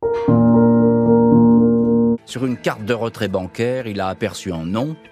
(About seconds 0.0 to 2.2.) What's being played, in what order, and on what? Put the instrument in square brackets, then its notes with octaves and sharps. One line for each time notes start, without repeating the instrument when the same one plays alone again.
[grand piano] A#4
A#2
A#4
A#3
A#3
A#2
A#3
A#3